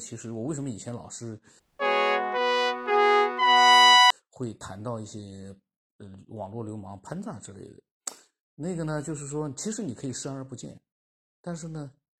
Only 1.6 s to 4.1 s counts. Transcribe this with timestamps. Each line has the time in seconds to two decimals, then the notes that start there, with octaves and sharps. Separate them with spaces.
1.81 G#3 B3 F#4 G#4 C#5
2.34 B3 F#4 B4
2.87 B3 F#4 G#4
3.40 B3 F#4 F#5 B5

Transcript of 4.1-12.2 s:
会谈到一些呃网络流氓喷子之类的？那个呢，就是说，其实你可以视而不见。但是呢，